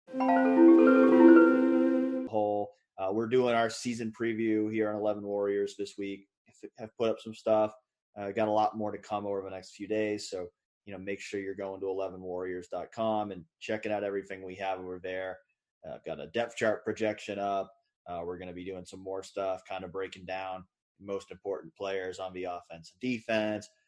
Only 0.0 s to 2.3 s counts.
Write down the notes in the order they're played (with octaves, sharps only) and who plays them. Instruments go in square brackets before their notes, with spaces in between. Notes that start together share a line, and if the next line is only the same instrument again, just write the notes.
[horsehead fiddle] C4
[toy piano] G5 B5
F5 A5
C5
A4
E4
G4
[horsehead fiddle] C4 [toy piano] A4
[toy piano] B4
A4
G4
[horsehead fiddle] C4 [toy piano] F4
[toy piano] E4
C5
B4
[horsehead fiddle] C4